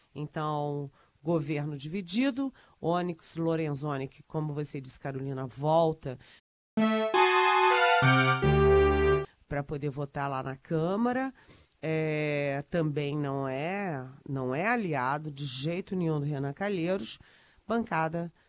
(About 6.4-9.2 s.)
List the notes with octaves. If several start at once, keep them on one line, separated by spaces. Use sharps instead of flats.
A3 E5
F#4 G#5 A5 C6 D#6
B4 F5 F#5 A5 F6
C3 F#5 D6 F6 G6 C#7
D2 G4